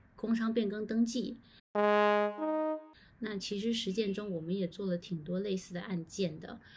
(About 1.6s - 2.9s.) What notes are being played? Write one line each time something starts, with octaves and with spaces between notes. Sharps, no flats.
G#3
D#4